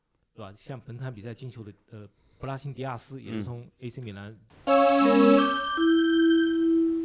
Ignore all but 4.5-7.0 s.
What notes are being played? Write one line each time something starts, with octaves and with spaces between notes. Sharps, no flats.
C#4 C#5 F5 E6
G#3 B3 A#4
D6 G6
E4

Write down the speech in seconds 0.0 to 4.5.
对吧？像本场比赛进球的，呃，布拉辛迪亚斯也是从 AC 米兰。